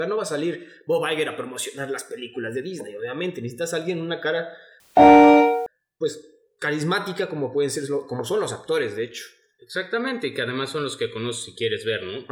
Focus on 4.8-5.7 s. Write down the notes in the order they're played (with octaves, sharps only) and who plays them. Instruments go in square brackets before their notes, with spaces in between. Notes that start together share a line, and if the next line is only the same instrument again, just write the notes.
[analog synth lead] D4 [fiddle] A#4 [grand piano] F#5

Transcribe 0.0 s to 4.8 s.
ya no va a salir Bob Iger a promocionar las películas de Disney, obviamente. Necesitas alguien una cara,